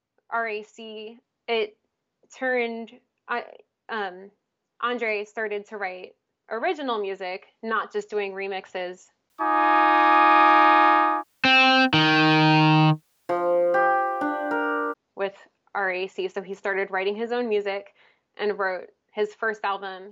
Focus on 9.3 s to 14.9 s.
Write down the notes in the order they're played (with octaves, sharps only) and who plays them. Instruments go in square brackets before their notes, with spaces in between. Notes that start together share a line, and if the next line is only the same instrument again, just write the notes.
[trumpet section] D#4 F4 G#5 D6 D#6
[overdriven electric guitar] C4
D#3
[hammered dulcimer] F3
G4
D4
A#4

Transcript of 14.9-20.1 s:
with RAC. So he started writing his own music and wrote his first album.